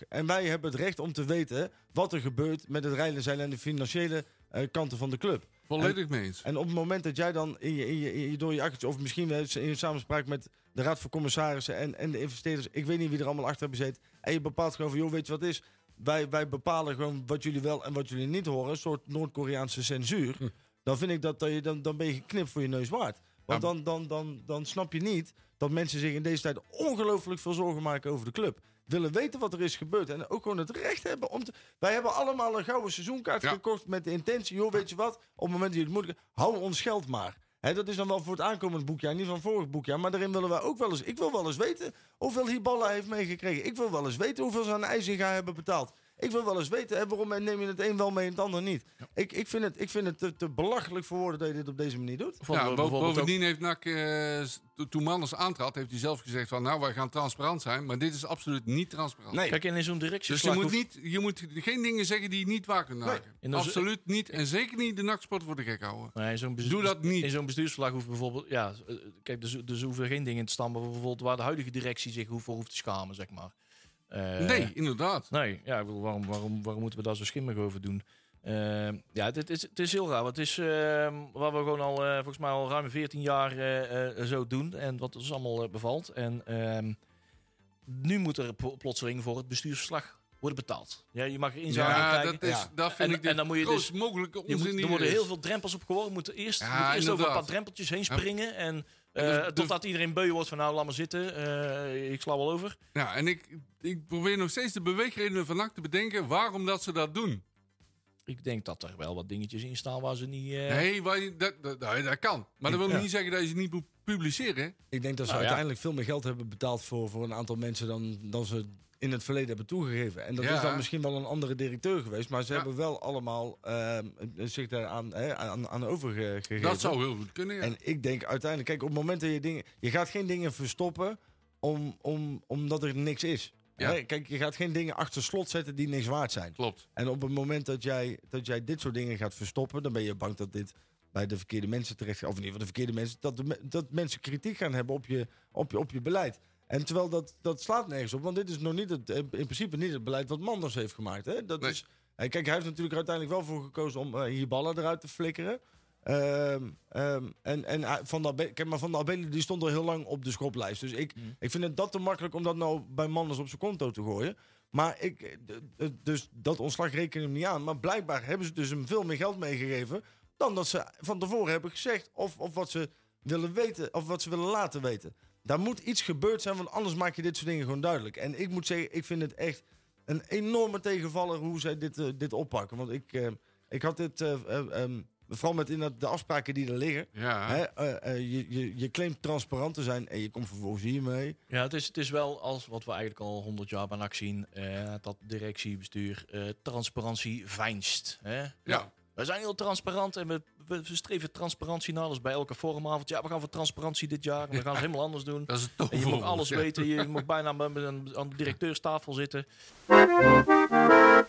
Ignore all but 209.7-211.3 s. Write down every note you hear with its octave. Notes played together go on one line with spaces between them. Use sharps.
G#3 E4 F#4 C5 A#5
F4
D2 C3 C5
D#4 G4
D#3 A#3 G4
A3 C4 E4 A#4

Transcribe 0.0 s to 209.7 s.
En wij hebben het recht om te weten wat er gebeurt met het rijden zeilen en de financiële eh, kanten van de club. Volledig mee eens. En op het moment dat jij dan in je, in je, in je, door je akkertje, of misschien wel in samenspraak met de Raad van Commissarissen en, en de investeerders, ik weet niet wie er allemaal achter hebben gezeten, en je bepaalt gewoon van, joh, weet je wat is? Wij, wij bepalen gewoon wat jullie wel en wat jullie niet horen, een soort Noord-Koreaanse censuur. Hm. Dan vind ik dat, dat je, dan, dan ben je geknipt voor je neus waard. Want dan, dan, dan, dan snap je niet dat mensen zich in deze tijd ongelooflijk veel zorgen maken over de club. Willen weten wat er is gebeurd. En ook gewoon het recht hebben om te... Wij hebben allemaal een gouden seizoenkaart Ja. gekocht met de intentie... joh, weet je wat? Op het moment dat je het moet... hou ons geld maar. Dat is dan wel voor het aankomend boekjaar, niet van vorig boekjaar. Maar daarin willen wij ook wel eens... Ik wil wel eens weten hoeveel Hiballa heeft meegekregen. Ik wil wel eens weten hoeveel ze aan IJzinga hebben betaald. Ik wil wel eens weten hè, waarom neem je het een wel mee en het ander niet. Ik, ik vind het, ik vind het te, te belachelijk voor woorden dat je dit op deze manier doet. Ja, ook- bovendien heeft NAC, eh, s- to- toen Manders aantrad, heeft hij zelf gezegd van, nou, wij gaan transparant zijn, maar dit is absoluut niet transparant. Nee. Kijk, en in zo'n Dus directieverslag... je moet, niet, je moet geen dingen zeggen die je niet waar kunt maken. Absoluut niet. En zeker niet de NAC-sport voor de gek houden. Nee, Doe dat niet. In zo'n bestuursverslag hoeft bijvoorbeeld... Ja, eh, kijk, dus, dus hoeven geen dingen te staan... bijvoorbeeld waar de huidige directie zich voor hoeft te schamen, zeg maar. Eh, nee, inderdaad. Nee, ja, ik bedoel, waarom, waarom, waarom moeten we daar zo schimmig over doen? Eh, ja, het, is, het is heel raar. Het is eh, wat we gewoon al, eh, volgens mij al ruim 14 jaar zo doen. En wat ons allemaal bevalt. En ehm, nu moet er pl- plotseling voor het bestuursverslag worden betaald. Ja, je mag er inzage Ja, kijken. dat, is, Ja. dat vind En- ik en dan moet je dus- mogelijke Je onzin moet, er worden heel veel drempels opgeworpen. We moeten eerst, Ja, we moeten eerst over een paar drempeltjes heen springen. En En eh, dus de- totdat iedereen beu wordt van nou, laat maar zitten. eh, ik sla wel over. Ja, en ik, ik probeer nog steeds de beweegredenen van NAC te bedenken waarom dat ze dat doen. Ik denk dat er wel wat dingetjes in staan waar ze niet... eh, Nee, waar je, dat, dat, dat, dat kan. Maar dat wil Ja. niet zeggen dat je ze niet moet publiceren. Ik denk dat ze Nou, ja. uiteindelijk veel meer geld hebben betaald voor, voor een aantal mensen dan, dan ze in het verleden hebben toegegeven. En dat Ja. is dan misschien wel een andere directeur geweest, maar ze Ja. hebben wel allemaal ehm, zich daar aan, hè, aan, aan overgegeven. Dat zou heel goed kunnen, ja. En ik denk uiteindelijk, kijk, op het moment dat je dingen. Je gaat geen dingen verstoppen om, om, omdat er niks is. Ja. Kijk, je gaat geen dingen achter slot zetten die niks waard zijn. Klopt. En op het moment dat jij, dat jij dit soort dingen gaat verstoppen, dan ben je bang dat dit bij de verkeerde mensen terecht gaat. Of in ieder geval de verkeerde mensen. Dat, de, dat mensen kritiek gaan hebben op je, op je, op je beleid. En terwijl dat, dat slaat nergens op. Want dit is nog niet het, in principe niet het beleid wat Manders heeft gemaakt. Hè? Dat Nee. is, hè, kijk, hij heeft natuurlijk uiteindelijk wel voor gekozen om eh, hier ballen eruit te flikkeren. Ehm, ehm, en en hij- van der Abe- kijk, maar Van der Abelen die stond al heel lang op de schoplijst. Dus ik, ik vind het dat te makkelijk om dat nou bij Manders op zijn konto te gooien. Maar ik, eh, dus dat ontslag reken ik hem niet aan. Maar blijkbaar hebben ze dus hem veel meer geld meegegeven dan dat ze van tevoren hebben gezegd. Of, of wat ze willen weten, of wat ze willen laten weten. Daar moet iets gebeurd zijn, want anders maak je dit soort dingen gewoon duidelijk. En ik moet zeggen, ik vind het echt een enorme tegenvaller hoe zij dit, eh, dit oppakken. Want ik, eh, ik had dit eh, eh, ehm, Vooral met inderdaad de afspraken die er liggen. Ja. Hè, je, je, je claimt transparant te zijn en je komt vervolgens hiermee. Ja, het is, het is wel als wat we eigenlijk al honderd jaar bij NAC zien. eh, dat directie, bestuur, eh, transparantie veinst. Hè? Ja. We zijn heel transparant en we, we, we streven transparantie na. Dus bij elke forumavond. Ja, we gaan voor transparantie dit jaar. En we gaan het helemaal anders doen. Dat is het En je moet alles ja. weten. Je moet bijna met een, aan de directeurstafel zitten.